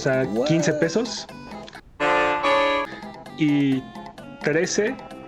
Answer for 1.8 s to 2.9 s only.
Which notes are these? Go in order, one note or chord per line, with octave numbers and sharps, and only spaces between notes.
D3 F3
D4 E4 G#4 C#5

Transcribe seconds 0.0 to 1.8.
sea, What? 15 pesos.